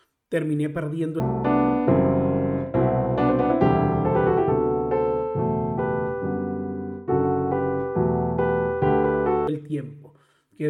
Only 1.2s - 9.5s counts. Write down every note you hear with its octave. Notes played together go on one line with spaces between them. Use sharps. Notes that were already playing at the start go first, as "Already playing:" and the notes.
Already playing: C2 C3 F#3 A3
B3 D4
F#1 F#2 E3 G3 C4 E4
C2 B2 F#3 C4 E4
B3 D4
C4
B3 D4
C4 E4
E1 D2 C3 G3 E4 G4
A4 C5
G4 B4
F#4 A4
E4 G4
D2 C3 F#3 B3 F#4 A4
A4 C5
F#1 E2 B2 A3
G4 B4
F#2 D3 G3 B3
F#1 F#2 D3 F#4 A4
G4 B4
E2 B2 F#3 A3
G4 B4
D2 D3 A3 G4 B4
G4 B4
F#4 A4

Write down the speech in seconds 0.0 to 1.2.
terminé perdiendo